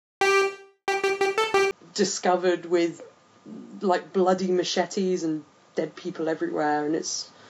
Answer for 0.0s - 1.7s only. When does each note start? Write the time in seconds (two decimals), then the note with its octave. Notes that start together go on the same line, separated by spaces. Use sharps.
0.21 G4
0.88 G4
1.04 G4
1.20 G4
1.38 A4
1.54 G4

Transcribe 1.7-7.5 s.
discovered with like bloody machetes and dead people everywhere, and it's,